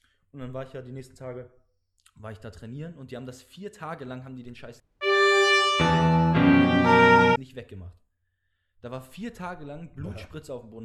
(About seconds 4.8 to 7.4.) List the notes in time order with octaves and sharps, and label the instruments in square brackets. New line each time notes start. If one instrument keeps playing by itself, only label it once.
[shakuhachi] G4 [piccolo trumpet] D5
[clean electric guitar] E2 E3 [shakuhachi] A5
[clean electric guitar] F#2 B2 F3 [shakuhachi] C#4 [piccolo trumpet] G4
[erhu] A#4 [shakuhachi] A5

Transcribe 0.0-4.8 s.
Und dann war ich ja die nächsten Tage, war ich da trainieren und die haben das vier Tage lang, haben die den Scheiß